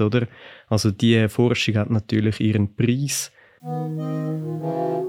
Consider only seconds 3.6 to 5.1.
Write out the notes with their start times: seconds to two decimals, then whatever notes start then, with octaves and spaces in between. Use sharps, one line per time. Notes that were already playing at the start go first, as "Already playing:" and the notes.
3.61 D#3 B3
3.98 C4 D#5
4.39 A#2
4.58 C#3 E3 F3
4.73 F#4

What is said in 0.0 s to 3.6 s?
oder? Also die Forschung hat natürlich ihren Preis